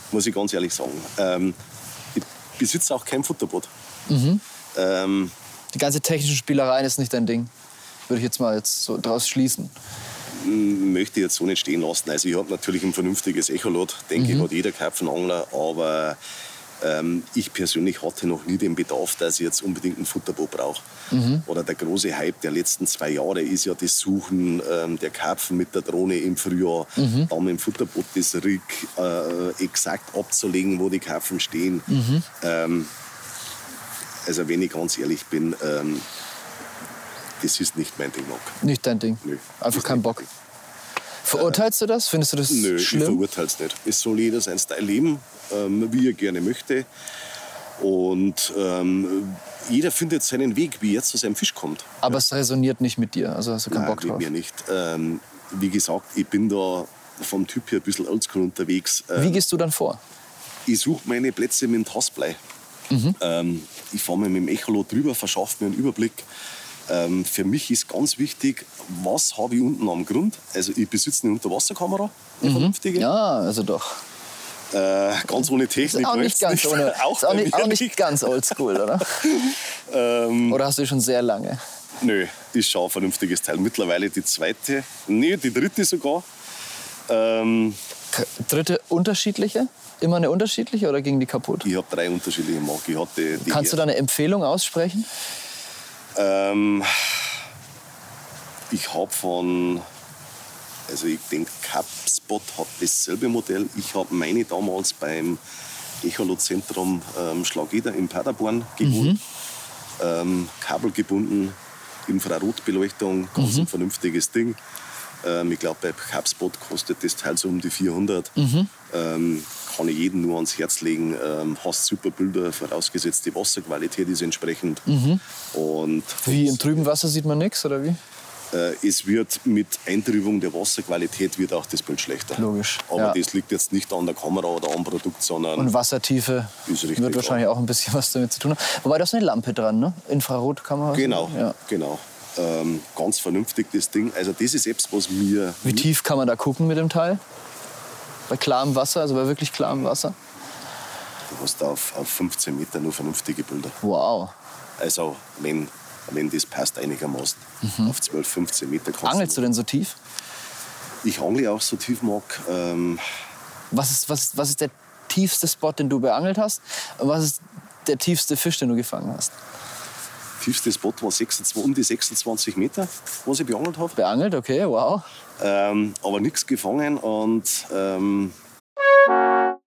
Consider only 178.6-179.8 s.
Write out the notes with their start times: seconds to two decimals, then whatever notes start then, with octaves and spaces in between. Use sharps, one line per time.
178.79 C#5
179.07 A#3 C#4 F#4